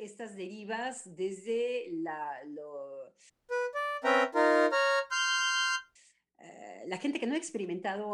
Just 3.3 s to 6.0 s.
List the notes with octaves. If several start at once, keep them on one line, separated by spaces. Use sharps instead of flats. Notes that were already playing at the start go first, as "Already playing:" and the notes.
B4
D5
C4 C#4 B4 E5 G5 A#5
D#4 F4 A#4
C#5 A#5 F6
C6 F6 G6